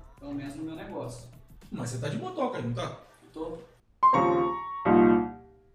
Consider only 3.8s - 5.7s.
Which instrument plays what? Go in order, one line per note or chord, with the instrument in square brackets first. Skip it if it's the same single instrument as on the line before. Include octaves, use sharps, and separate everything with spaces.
[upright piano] C6
D#2 C#3 F3 C4 A#5 C#6
C2 A#2 F3 A#3 D#4